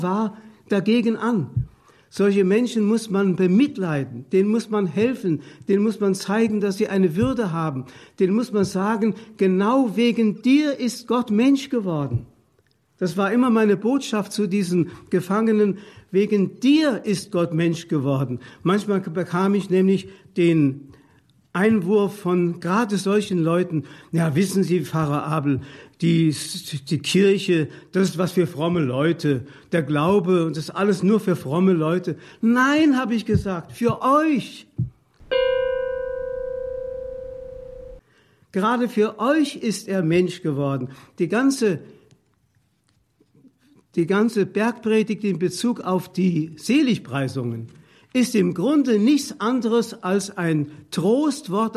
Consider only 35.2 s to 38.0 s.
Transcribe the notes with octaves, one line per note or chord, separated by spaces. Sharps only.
B4 C5